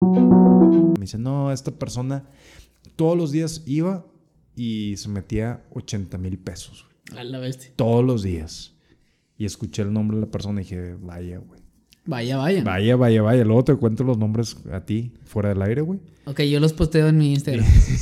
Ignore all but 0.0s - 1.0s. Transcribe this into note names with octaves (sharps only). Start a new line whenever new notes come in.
F#3
B3
F#3
B3
E4
E3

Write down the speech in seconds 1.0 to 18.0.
Me dice, no, esta persona todos los días iba y se metía 80 mil pesos, güey. A la bestia. Todos los días. Y escuché el nombre de la persona y dije, vaya, güey. Vaya, vaya. Vaya, vaya, vaya. Luego te cuento los nombres a ti, fuera del aire, güey. Ok, yo los posteo en mi Instagram.